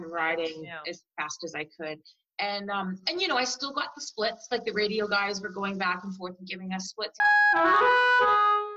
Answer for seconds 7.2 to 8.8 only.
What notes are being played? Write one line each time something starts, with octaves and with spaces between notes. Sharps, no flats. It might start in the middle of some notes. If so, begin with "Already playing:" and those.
Already playing: G#5
E4
F#4
G#4
B4
G#4